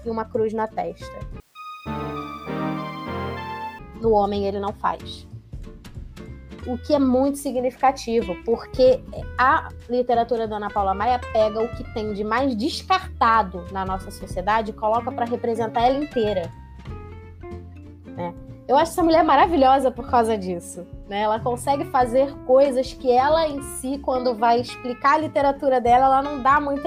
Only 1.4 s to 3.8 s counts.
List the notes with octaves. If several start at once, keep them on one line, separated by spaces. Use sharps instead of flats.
D#6
D#2 D3 A3
D6
D#2 D#3 G3 C4 D#4
C6
F2 C3 G3 A#3
A5